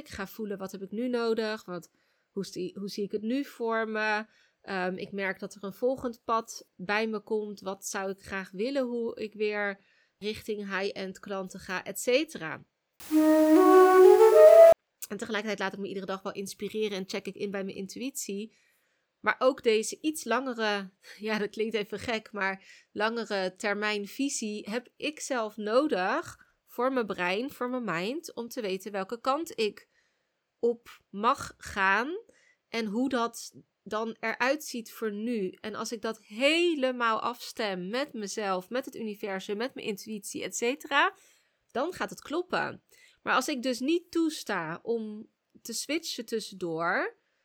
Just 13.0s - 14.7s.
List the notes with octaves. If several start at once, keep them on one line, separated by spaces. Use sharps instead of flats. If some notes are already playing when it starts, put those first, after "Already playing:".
D#4
F#4
G#4
A4
D#5
E5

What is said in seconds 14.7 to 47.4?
En tegelijkertijd laat ik me iedere dag wel inspireren en check ik in bij mijn intuïtie. Maar ook deze iets langere, ja, dat klinkt even gek, maar langere termijn visie heb ik zelf nodig voor mijn brein, voor mijn mind, om te weten welke kant ik op mag gaan en hoe dat dan eruit ziet voor nu. En als ik dat helemaal afstem met mezelf, met het universum, met mijn intuïtie, etc., dan gaat het kloppen. Maar als ik dus niet toesta om te switchen tussendoor,